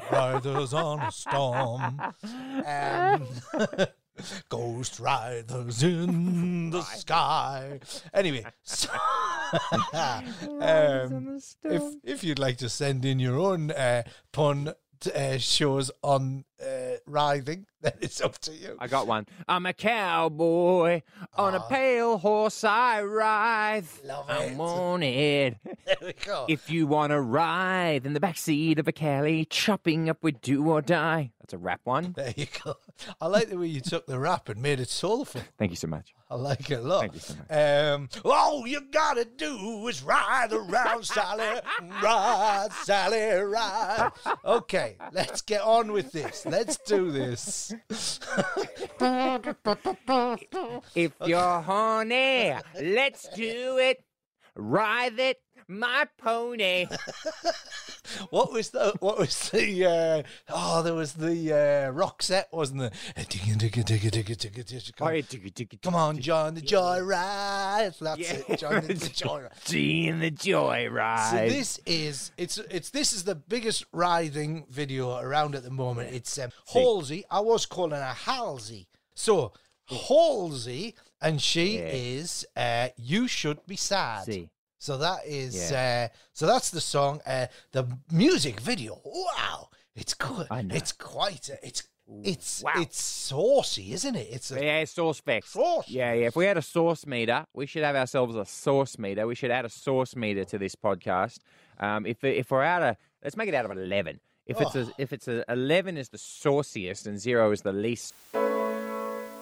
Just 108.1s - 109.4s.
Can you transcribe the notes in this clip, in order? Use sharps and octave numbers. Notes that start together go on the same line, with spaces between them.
A3 C#4 B4 C#5 E5